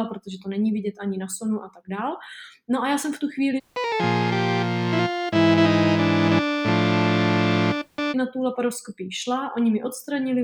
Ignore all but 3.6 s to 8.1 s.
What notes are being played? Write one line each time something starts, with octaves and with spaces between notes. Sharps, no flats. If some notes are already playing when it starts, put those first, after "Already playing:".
B4
A#4
A4
A#2 F3 G#4
G4
E4
F4
G#2 E3 E4
E4
D#4
D4
D4
A2 F3
D4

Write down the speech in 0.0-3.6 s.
protože to není vidět ani na sonu a tak dál. No a já jsem v tu chvíli